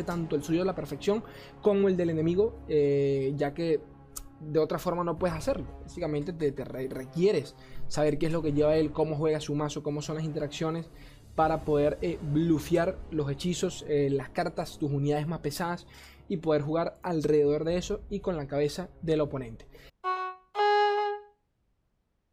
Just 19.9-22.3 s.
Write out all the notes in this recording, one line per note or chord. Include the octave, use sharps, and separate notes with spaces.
F#4
G#4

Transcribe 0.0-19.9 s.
tanto el suyo a la perfección como el del enemigo, eh, ya que de otra forma no puedes hacerlo. Básicamente te, requieres saber qué es lo que lleva él, cómo juega su mazo, cómo son las interacciones para poder eh, blufear los hechizos, las cartas, tus unidades más pesadas y poder jugar alrededor de eso y con la cabeza del oponente.